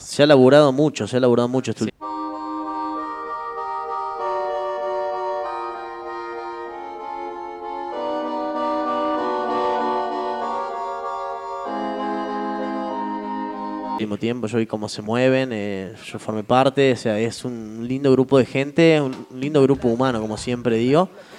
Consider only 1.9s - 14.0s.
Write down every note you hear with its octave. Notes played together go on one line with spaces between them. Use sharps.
D#4 G4 C5
D#4 G4 C5
D#4 G4 C5
G4 A#4 D#5
G4 A#4 D#5
G4 A#4 D#5
G4 A#4 D#5
F#4 A#4 D5
F#4 A#4 D5
F#4 A#4 D5
F#4 A#4 D5
F4 A#4 D#5 G5
F4 A#4 D#5 G5
F4 A#4 D#5 G5
F4 A#4 D#5 G5
C#4 F4 A4
C#4 F4 A4
C#4 F4 A4
C#4 F4 A4
B3 D#4 G4 B4 D5
B3 D#4 G4 B4 D5
B3 D#4 G4 B4 D5
B3 D#4 G4 B4 D5
A#3 D4 F#4 B4
A#3 D4 F#4 B4
A#3 D4 F#4 B4
A#3 D4 F#4 B4
G4 A#4 C#5 F5
G4 A#4 C#5 F5
G4 A#4 C#5 F5
G4 A#4 C#5 F5
G#3 C4 E4 G#4 C5
G#3 C4 E4 G#4 C5
G#3 C4 E4 G#4 C5
G#3 C4 E4 G#4 C5
G#3 C4 D#4
G#3 C4 D#4
G#3 C4 D#4
G#3 C4 D#4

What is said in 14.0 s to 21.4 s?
último tiempo. Yo vi cómo se mueven, eh, yo formé parte, o sea, es un lindo grupo de gente, un lindo grupo humano, como siempre digo.